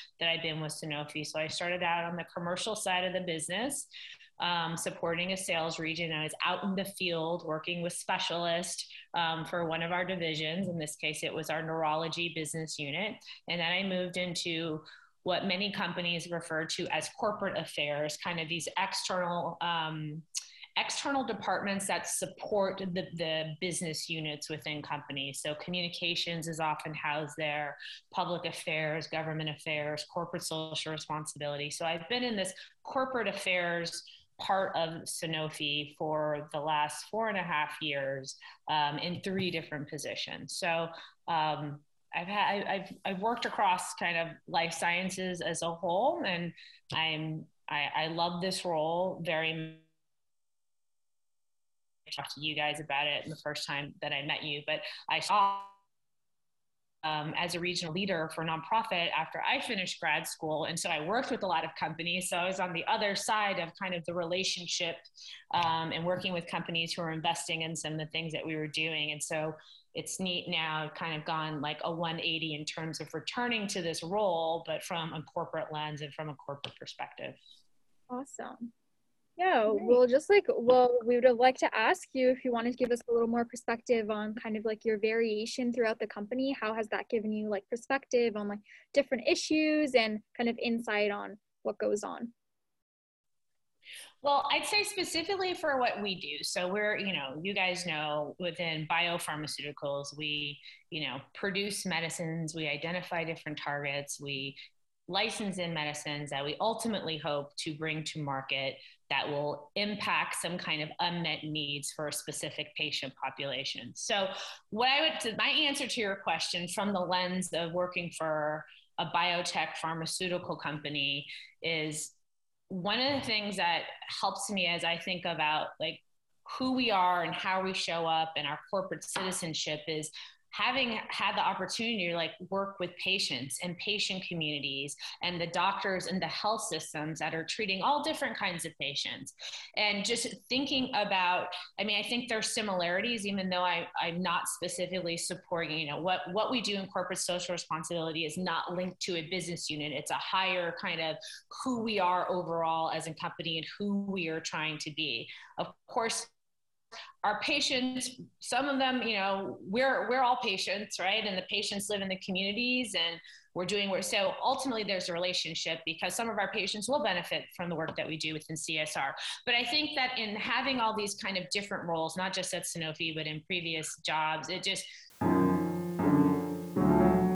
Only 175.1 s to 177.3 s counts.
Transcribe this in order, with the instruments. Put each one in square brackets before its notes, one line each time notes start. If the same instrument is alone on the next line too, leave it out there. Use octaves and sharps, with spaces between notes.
[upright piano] F#2 D#3 F3
F#2 D3
D2 D3 F#3
F3
F#3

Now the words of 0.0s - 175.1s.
that I've been with Sanofi. So I started out on the commercial side of the business um, supporting a sales region. I was out in the field working with specialists um, for one of our divisions. In this case, it was our neurology business unit. And then I moved into what many companies refer to as corporate affairs, kind of these external. Um, external departments that support the, the business units within companies. So communications is often housed there, public affairs, government affairs, corporate social responsibility. So I've been in this corporate affairs part of Sanofi for the last four and a half years um, in three different positions. So um, I've had I've I've worked across kind of life sciences as a whole, and I'm I, I love this role very. much. I talked to you guys about it the first time that I met you, but I saw um, as a regional leader for nonprofit after I finished grad school. And so I worked with a lot of companies. So I was on the other side of kind of the relationship um, and working with companies who are investing in some of the things that we were doing. And so it's neat now, kind of gone like a 180 in terms of returning to this role, but from a corporate lens and from a corporate perspective. Awesome. Yeah, well, just like, well, we would have liked to ask you if you wanted to give us a little more perspective on kind of like your variation throughout the company. How has that given you like perspective on like different issues and kind of insight on what goes on? Well, I'd say specifically for what we do. So we're, you know, you guys know within biopharmaceuticals, we, you know, produce medicines, we identify different targets, we license in medicines that we ultimately hope to bring to market that will impact some kind of unmet needs for a specific patient population. So, what I would, my answer to your question from the lens of working for a biotech pharmaceutical company is one of the things that helps me as I think about like who we are and how we show up and our corporate citizenship is having had the opportunity to like work with patients and patient communities and the doctors and the health systems that are treating all different kinds of patients. And just thinking about i mean i think there's similarities even though I, i'm not specifically supporting you know what what we do in corporate social responsibility is not linked to a business unit. It's a higher kind of who we are overall as a company and who we are trying to be. Of course our patients some of them you know we're we're all patients right? And the patients live in the communities and we're doing work. So ultimately there's a relationship because some of our patients will benefit from the work that we do within csr but i think that in having all these kind of different roles not just at sanofi but in previous jobs it just